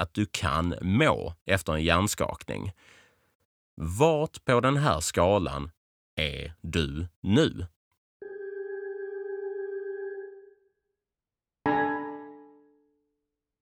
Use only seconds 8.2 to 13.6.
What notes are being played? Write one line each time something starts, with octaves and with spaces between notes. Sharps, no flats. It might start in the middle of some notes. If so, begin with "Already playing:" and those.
G4 G#4
D4 A4 G#5 A#5 B5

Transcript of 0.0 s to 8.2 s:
att du kan må efter en hjärnskakning. Vart på den här skalan är du nu?